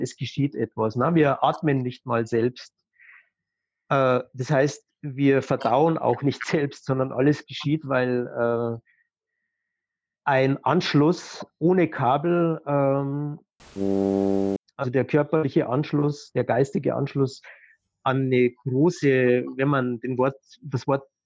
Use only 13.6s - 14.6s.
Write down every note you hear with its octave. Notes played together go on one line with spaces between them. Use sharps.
G2